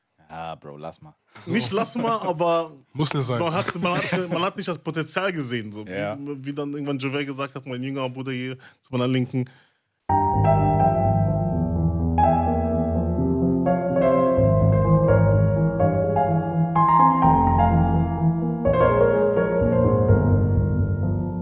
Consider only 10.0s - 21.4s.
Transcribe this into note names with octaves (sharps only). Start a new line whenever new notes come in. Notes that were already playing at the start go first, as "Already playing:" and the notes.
G2 G5 A#5
G#1
E5 G5
G2
F3 E5 G5
G#1
F3
E2
E3
E2
G#5
E2 E5 G5
A#3
E2
F3
C3
F3
F3 C#5 F5
C3
C#5
C5 E5
F3
G#1 C5
G#1
C5
E3
C5
G#1 A#4 C#5
G#2
E3
G2 C#5 F5
G#3
F5 G#5
E3
E3
E3 G#5 C6
A#5
C4 G#5 C6
F1 G5 A#5
F1 A#5
F5 G#5
E3
E3
E3
A#3
A#1 C#5
C5
A#4 C#5
G#3
A#4 C#5
G#3
F3 A#4 C#5
A#1
C5
G#2
G1 A#4
G1
G1
G1
F3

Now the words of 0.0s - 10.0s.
Ja, Bro, lass mal. nicht lass mal, aber Muss nicht sein. man hat, man, hat, man hat nicht das Potenzial gesehen. So. Ja. Wie, wie dann irgendwann Jovel gesagt hat, mein jüngerer Bruder hier zu meiner Linken,